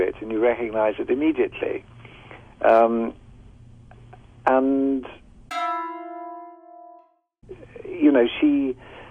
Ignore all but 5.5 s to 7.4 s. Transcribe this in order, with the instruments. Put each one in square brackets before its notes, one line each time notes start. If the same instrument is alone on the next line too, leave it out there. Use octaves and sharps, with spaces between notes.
[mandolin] E4 F4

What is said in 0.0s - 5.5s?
it and you recognize it immediately. Um, and